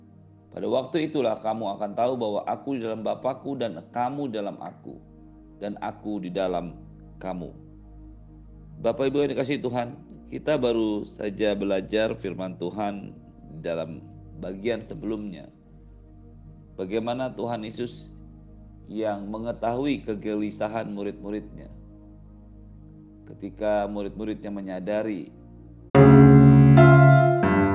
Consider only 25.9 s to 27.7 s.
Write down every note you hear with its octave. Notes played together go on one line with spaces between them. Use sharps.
D2 C#3
F4 E5
G2